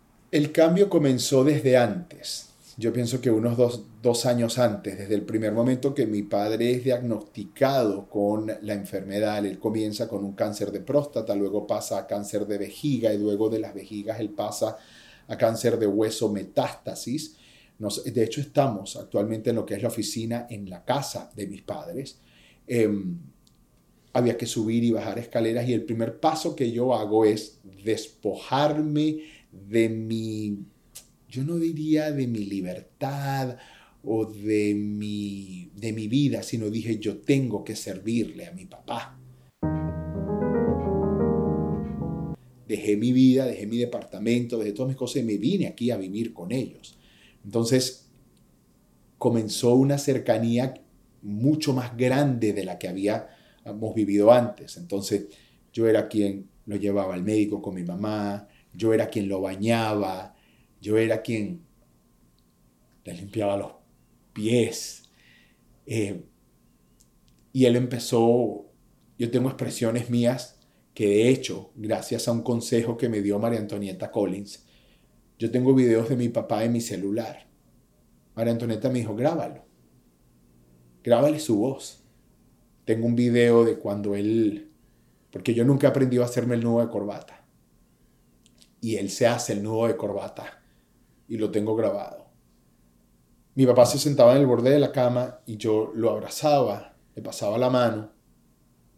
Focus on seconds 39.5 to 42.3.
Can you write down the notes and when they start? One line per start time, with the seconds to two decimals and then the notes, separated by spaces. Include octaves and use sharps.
39.63 E2 D#3 D#4
39.88 D#3
40.14 E2 G3 G4
40.28 G#3 G#4
40.40 D#3 B3 B4
40.54 A#3 A#4
40.67 E2 C#3 C#4
40.85 G3 G4
40.93 D#3
41.02 G#3 G#4
41.19 E2 A#3 A#4
41.45 D#3
41.72 C#2
41.98 C#3 E3